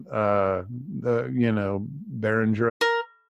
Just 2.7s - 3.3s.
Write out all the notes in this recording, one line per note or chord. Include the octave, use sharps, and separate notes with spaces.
A#4